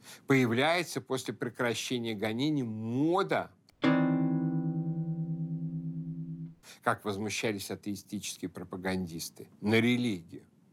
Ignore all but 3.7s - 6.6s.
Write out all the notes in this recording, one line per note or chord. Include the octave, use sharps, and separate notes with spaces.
D#3 E3 C4 D4 C#5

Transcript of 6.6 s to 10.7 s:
как возмущались атеистические пропагандисты, на религию.